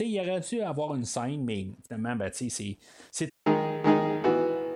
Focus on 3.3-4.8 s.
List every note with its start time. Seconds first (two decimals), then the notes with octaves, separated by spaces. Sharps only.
3.46 D#3 G#3 D#4 G#4
3.84 D#3 G#3 D#4 G#4
4.24 E3 B3 F#4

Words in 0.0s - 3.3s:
il aurait dû avoir une scène, mais finalement, ben, c'est